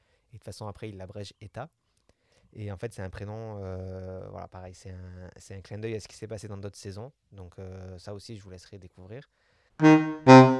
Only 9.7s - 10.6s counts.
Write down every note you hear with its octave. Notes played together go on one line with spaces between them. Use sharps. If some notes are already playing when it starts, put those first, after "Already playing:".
D#3
C3